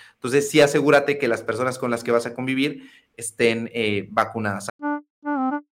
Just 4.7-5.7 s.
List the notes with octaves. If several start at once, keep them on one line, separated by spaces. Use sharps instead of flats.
D4
D4
C4
D4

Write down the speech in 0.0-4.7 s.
Entonces, sí asegúrate que las personas con las que vas a convivir estén eh, vacunadas.